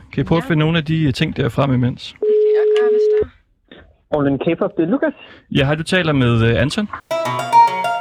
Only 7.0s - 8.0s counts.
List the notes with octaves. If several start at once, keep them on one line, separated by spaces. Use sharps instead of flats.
E4
B2
F5
A#4
F#3
F5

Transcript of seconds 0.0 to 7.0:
Kan I prøve ja. at finde nogle af de øh, ting der frem imens? All in K-pop, det er Lukas. Ja, hej, du taler med uh, Anton.